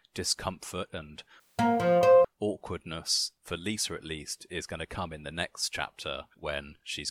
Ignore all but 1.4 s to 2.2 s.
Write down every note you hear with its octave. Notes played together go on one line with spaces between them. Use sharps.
A#3
F3
C5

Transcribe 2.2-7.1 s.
awkwardness for Lisa at least is going to come in the next chapter when she's